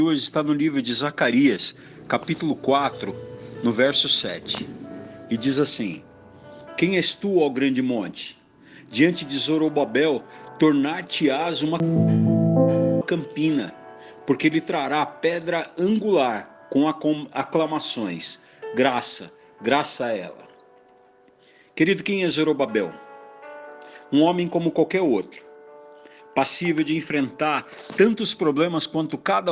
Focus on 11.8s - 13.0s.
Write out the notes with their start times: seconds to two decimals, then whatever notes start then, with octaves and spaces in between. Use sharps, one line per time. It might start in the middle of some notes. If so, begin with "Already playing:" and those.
Already playing: E3 E5
11.96 A2
12.26 E3
12.56 C4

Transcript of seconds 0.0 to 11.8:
hoje está no livro de Zacarias, capítulo 4, no verso 7 e diz assim: Quem és tu, ó grande monte? Diante de Zorobabel, tornar-te-ás uma